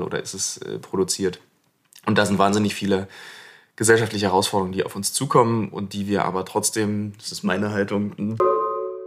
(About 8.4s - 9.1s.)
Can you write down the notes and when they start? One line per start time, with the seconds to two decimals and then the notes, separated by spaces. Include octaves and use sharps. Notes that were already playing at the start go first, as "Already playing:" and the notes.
Already playing: F#4 A4 C#5